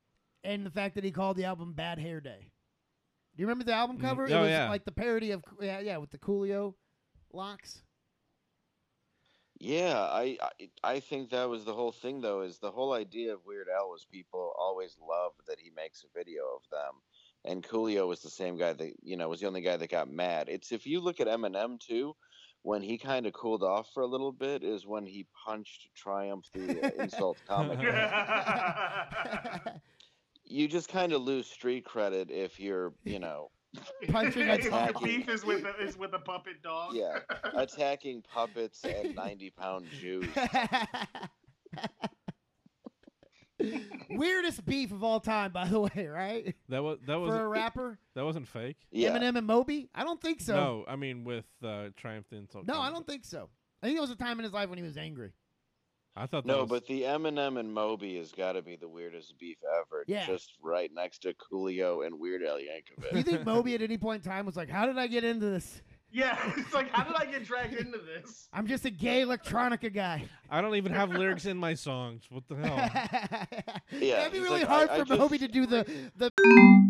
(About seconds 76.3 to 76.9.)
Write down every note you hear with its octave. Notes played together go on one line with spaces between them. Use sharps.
G4
A#3
B3
G3